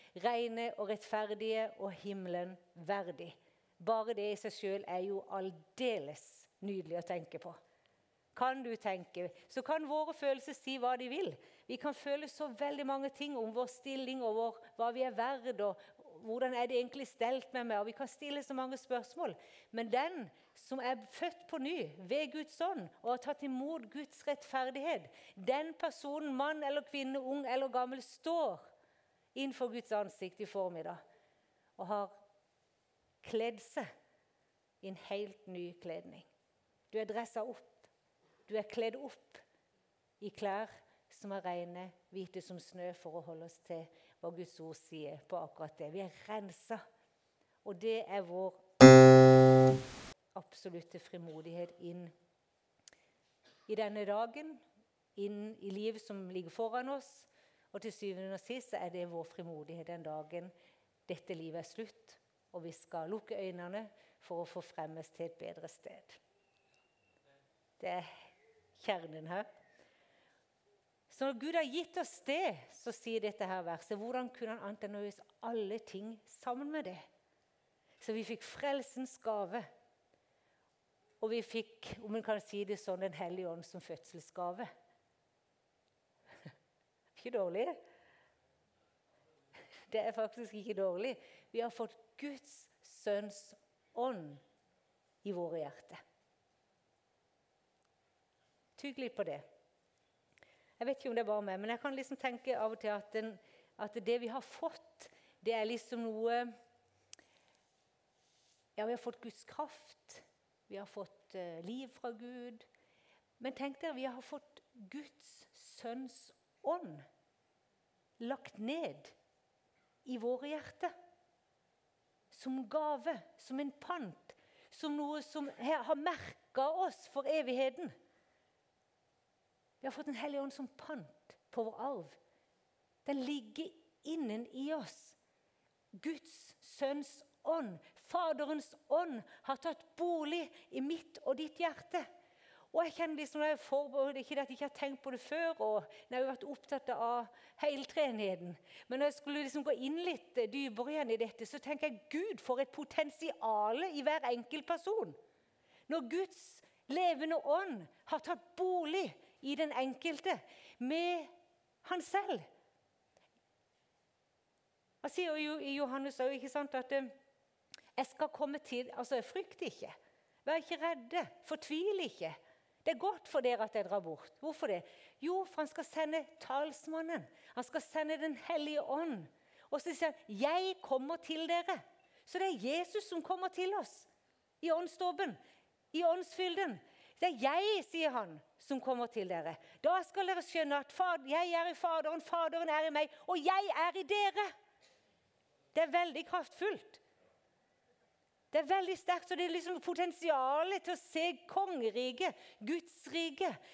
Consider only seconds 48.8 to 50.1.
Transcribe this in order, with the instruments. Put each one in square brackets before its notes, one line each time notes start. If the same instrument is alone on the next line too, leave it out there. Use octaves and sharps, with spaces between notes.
[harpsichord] C3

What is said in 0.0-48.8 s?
rene og rettferdige og himmelen verdig. Bare det i seg sjøl er jo aldeles nydelig å tenke på. Kan du tenke? Så kan våre følelser si hva de vil. Vi kan føle så veldig mange ting om vår stilling og vår, hva vi er verd, og, hvordan er det egentlig stelt med meg? Og Vi kan stille så mange spørsmål. Men den som er født på ny ved Guds ånd og har tatt imot Guds rettferdighet, den personen, mann eller kvinne, ung eller gammel, står innenfor Guds ansikt i formiddag og har kledd seg i en helt ny kledning. Du er dressa opp. Du er kledd opp i klær som er rene, hvite som snø, for å holde oss til hva Guds ord sier på akkurat det. Vi er rensa. Og det er vår